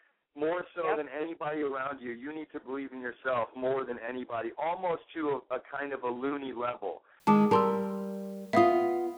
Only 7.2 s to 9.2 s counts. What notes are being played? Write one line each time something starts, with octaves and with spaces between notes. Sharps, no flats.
D#3 G#3 A5 D6
G3 A#4 A5 C6 E6
B3 F4 E5 F5 D#6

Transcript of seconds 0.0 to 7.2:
more so Yep. than anybody around you. You need to believe in yourself more than anybody, almost to a, a kind of a loony level.